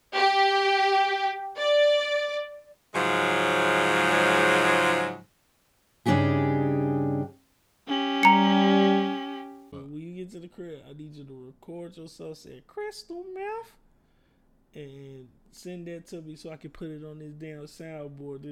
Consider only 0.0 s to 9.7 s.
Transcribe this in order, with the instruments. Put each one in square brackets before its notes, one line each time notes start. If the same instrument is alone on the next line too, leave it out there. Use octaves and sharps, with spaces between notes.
[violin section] G4
D5
[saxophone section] G#2 C#3 F3 F#3 G#3
[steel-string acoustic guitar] G2 C#3 D4 D#4 G4 G#4
[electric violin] C#4 G4
[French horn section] G3 [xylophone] A#5 C#7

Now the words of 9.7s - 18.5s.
When, when you get to the crib, I need you to record yourself saying crystal meth and send that to me so I can put it on this damn soundboard the